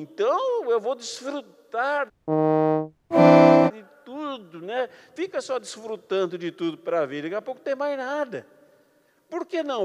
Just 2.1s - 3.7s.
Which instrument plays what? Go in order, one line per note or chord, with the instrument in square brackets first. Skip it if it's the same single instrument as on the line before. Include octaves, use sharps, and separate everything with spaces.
[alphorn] D#3
[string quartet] E3 C4 D4 [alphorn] E4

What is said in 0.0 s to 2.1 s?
então eu vou desfrutar